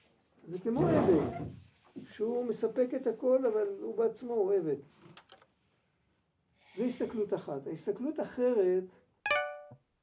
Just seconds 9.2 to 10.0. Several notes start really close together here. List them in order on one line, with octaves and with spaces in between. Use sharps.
G#5 D5 F#5